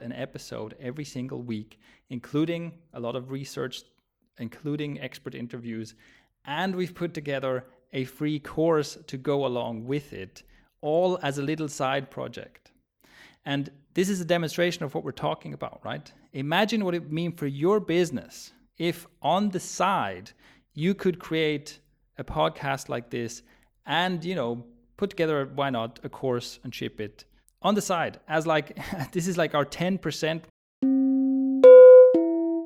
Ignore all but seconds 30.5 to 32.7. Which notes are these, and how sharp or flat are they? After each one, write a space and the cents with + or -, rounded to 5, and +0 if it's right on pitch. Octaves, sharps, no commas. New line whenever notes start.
C4 +30
B4 +45
E4 +10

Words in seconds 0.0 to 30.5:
an episode every single week, including a lot of research, including expert interviews. And we've put together a free course to go along with it, all as a little side project. And this is a demonstration of what we're talking about, right? Imagine what it would mean for your business if on the side you could create a podcast like this and you know put together why not a course and ship it on the side as like this is like our 10%